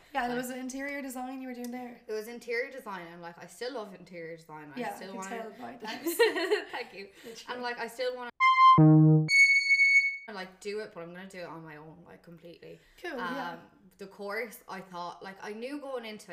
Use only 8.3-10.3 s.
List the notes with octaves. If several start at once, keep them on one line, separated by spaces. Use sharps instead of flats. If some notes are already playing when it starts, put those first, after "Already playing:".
C6
D#3
C#7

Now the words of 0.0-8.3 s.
Yeah, and it was an interior design you were doing there. it was interior design I'm like I still love interior design. I Yeah, I still want to Thank you. Literally. And like I still want